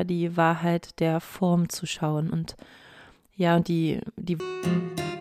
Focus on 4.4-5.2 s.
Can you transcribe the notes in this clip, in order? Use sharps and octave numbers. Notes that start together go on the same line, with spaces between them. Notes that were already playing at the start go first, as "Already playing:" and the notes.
Already playing: F#4
A#2 F3 G#3
D#3 G3 F4